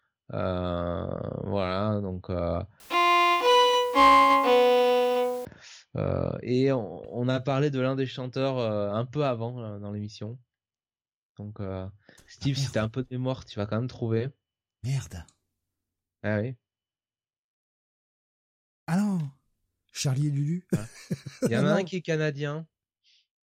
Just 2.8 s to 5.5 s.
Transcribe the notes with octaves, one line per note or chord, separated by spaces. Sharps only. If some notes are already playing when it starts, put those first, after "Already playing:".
F4
B4 B5
C#4 C6
B3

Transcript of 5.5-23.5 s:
euh, et on, on, a parlé de l'un des chanteurs euh, un peu avant euh, dans l'émission. Donc Steve, ah, si t'as un peu de mémoire, tu vas quand même trouver. Merde. Ah oui. Ah non. Charlie et Lulu. Il y en a un qui est canadien.